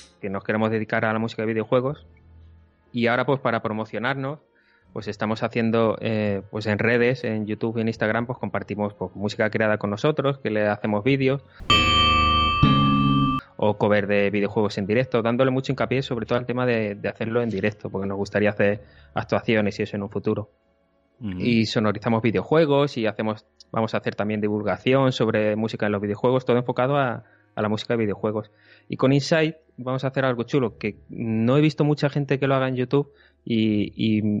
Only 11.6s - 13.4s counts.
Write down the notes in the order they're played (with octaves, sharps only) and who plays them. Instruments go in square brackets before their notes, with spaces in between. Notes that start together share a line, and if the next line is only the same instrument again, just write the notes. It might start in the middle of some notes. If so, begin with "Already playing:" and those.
[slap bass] D#2 G#2 [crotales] D6 G7
[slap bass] C#3 G#3 C4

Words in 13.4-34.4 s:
o cover de videojuegos en directo, dándole mucho hincapié sobre todo al tema de hacerlo en directo, porque nos gustaría hacer actuaciones y eso en un futuro y sonorizamos videojuegos y hacemos vamos a hacer también divulgación sobre música en los videojuegos, todo enfocado a, la música de videojuegos. Y con Insight vamos a hacer algo chulo, que no he visto mucha gente que lo haga en YouTube y,